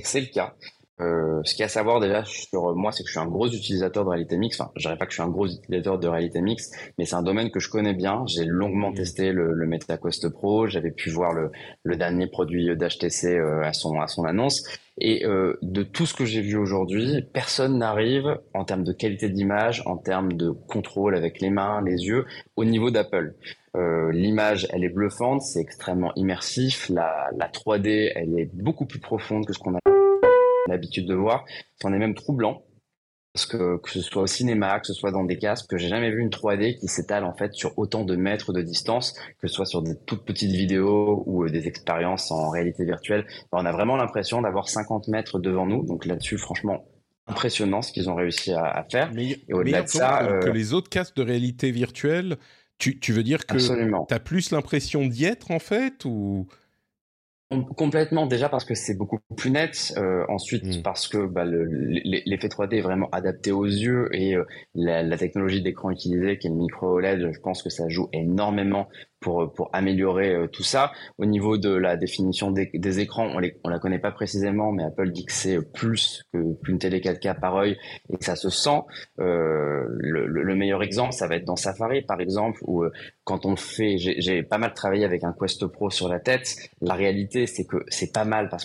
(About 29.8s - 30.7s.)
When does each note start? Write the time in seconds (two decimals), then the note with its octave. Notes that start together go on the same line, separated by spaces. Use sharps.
29.86 G4
30.23 B4